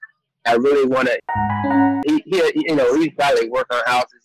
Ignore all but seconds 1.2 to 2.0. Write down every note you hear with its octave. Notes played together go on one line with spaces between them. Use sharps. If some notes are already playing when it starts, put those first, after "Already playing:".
F#5 A#5
G#2
G#5 B5
C#4
F#5 A#5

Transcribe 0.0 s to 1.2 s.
I really want to.